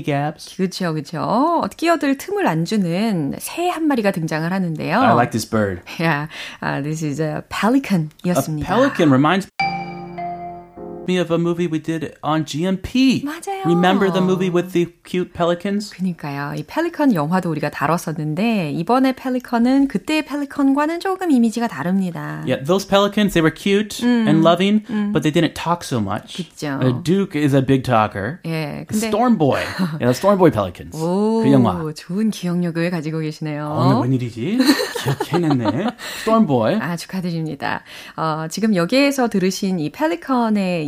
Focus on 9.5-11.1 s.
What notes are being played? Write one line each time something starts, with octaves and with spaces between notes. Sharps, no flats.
F1 F2 D3 F3 G5
F5
A1 G#2 F3 G#3 C4